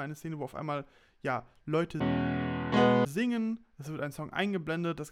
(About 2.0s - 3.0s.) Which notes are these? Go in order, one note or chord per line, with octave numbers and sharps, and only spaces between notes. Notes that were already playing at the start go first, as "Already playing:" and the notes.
Already playing: E2 B2 G#3 C#4
B2 G#3 B3